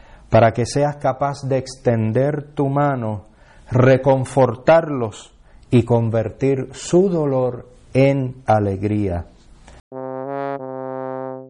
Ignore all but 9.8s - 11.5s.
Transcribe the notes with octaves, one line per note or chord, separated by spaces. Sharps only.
C3
C#3
C3